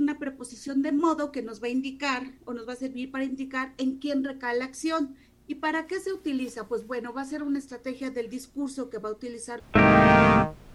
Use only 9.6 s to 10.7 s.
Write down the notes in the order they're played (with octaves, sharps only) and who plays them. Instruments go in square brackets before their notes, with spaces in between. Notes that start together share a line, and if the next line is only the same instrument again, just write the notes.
[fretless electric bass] C2 G#2 [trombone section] D#3 [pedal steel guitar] A3 A#3 G4